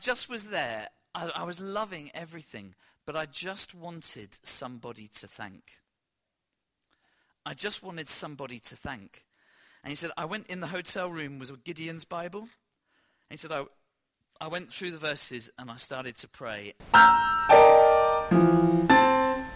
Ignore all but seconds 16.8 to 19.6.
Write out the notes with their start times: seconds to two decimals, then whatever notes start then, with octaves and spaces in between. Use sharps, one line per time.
16.94 A#5 E6 F6 G6
17.49 A#4 D5 D#5 G5 A5
18.31 E3 F3
18.89 C4 A5 A6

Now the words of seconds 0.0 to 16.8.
just was there. I, I was loving everything, but I just wanted somebody to thank. I just wanted somebody to thank. And he said, I went in the hotel room was Gideon's Bible. And he said, I, I went through the verses and I started to pray